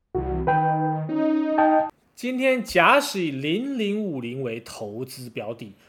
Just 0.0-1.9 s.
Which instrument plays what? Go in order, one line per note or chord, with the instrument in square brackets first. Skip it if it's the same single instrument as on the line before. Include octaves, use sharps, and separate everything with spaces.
[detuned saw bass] C2 [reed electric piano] E3 F#4
[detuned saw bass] D#3 [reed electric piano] B4 G5
[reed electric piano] C#4 [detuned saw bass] D#4
[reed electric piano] D#5 G5 A5